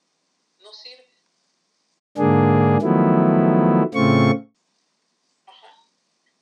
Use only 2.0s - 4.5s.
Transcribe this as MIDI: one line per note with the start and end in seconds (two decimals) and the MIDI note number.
2.18 2.77 44
2.18 2.77 50
2.18 2.77 58
2.18 2.77 62
2.18 2.77 68
2.82 3.83 51
2.82 3.83 53
2.82 3.83 54
2.82 3.83 57
2.82 3.83 59
2.82 3.83 64
3.94 4.31 45
3.94 4.31 49
3.94 4.31 57
3.94 4.31 60
3.94 4.31 65
3.94 4.31 85